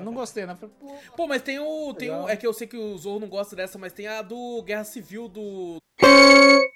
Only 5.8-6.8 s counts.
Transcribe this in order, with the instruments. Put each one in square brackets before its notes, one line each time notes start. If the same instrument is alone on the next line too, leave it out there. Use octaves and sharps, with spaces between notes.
[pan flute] C#4 [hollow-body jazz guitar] C5 [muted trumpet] C#5 [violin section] C#7